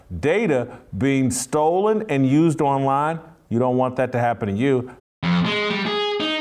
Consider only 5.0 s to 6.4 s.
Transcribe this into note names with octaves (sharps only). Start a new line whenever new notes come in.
F2
G#3
G3
G#4
D#4